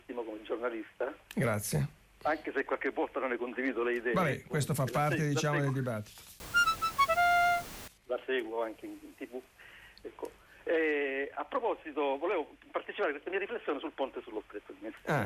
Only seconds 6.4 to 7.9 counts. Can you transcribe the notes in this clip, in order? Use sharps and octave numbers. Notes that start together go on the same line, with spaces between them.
F6
E6
E6
C#6
E5
F5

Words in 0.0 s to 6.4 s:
stimo come giornalista. Grazie. Anche se qualche volta non ne condivido le idee. Vabbè, questo fa parte, seguo, diciamo, del dibattito.